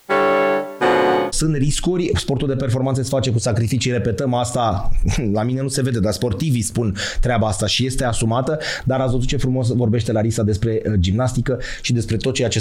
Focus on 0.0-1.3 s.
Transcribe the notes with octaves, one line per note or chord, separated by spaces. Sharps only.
D3 G3 E4 C#5
G#2 B2 D3 F3 C#4 F#5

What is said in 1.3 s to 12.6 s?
Sunt riscuri. Sportul de performanță se face cu sacrificii. Repetăm asta. La mine nu se vede, dar sportivii spun treaba asta și este asumată. Dar ați văzut ce frumos vorbește Larisa despre uh, gimnastică și despre tot ceea ce